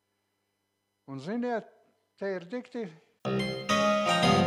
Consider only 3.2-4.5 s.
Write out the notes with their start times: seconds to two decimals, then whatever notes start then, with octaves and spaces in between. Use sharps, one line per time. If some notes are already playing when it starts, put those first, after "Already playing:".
3.25 C2
3.40 C6
3.69 G#3 C#4 B4 D#5
4.06 F3 D#4 G5 A#5
4.23 C#2 G2 F3 B3 C6 D#6